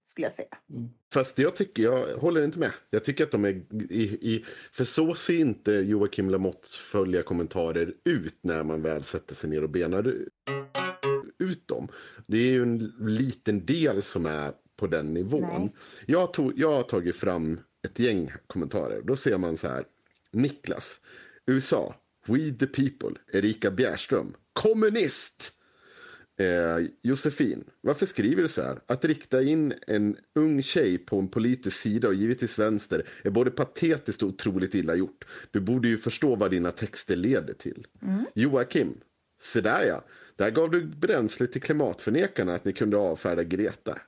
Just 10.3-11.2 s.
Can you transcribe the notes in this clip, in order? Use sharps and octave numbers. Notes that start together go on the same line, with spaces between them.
C#3
F#3 C#4
C#3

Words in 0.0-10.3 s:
Skulle jag säga. Fast jag tycker, jag håller inte med. Jag tycker att de är i, i för så ser inte Joakim Lamottes följa kommentarer ut när man väl sätter sig ner och benar